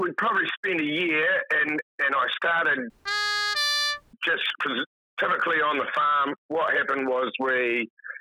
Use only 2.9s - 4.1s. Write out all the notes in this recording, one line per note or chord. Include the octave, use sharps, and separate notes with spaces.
G#4
D5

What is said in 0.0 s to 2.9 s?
would probably spend a year, and, and I started